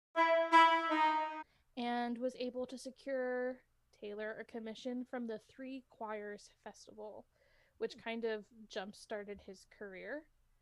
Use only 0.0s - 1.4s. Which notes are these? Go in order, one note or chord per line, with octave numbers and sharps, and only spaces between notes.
E4
E4
D#4